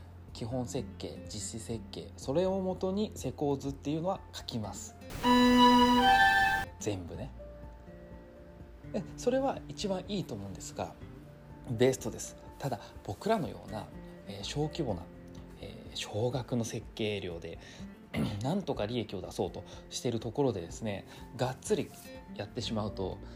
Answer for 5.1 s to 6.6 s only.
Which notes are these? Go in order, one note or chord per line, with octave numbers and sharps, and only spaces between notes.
B3 B5
G5 A5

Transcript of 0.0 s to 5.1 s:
基本設計実施設計それをもとに施工図っていうのは書きます。